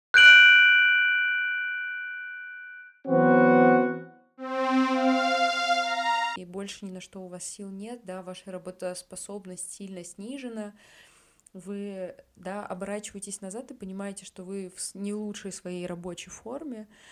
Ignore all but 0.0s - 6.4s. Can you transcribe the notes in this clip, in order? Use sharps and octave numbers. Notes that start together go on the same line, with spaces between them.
F#6 G6 D7 F#7
E3 F#3 B3 C4 F#4
C4
F5
A#5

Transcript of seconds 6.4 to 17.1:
и больше ни на что у вас сил нет, да, ваша работоспособность сильно снижена, вы, да, оборачиваетесь назад и понимаете, что вы в не лучшей своей рабочей форме,